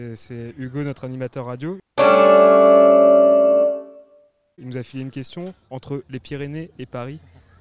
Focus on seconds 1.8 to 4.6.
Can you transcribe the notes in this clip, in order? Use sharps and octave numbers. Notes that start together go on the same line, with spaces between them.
G3 A3 C#4 D4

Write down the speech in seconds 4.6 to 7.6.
Il nous a filé une question entre les Pyrénées et Paris.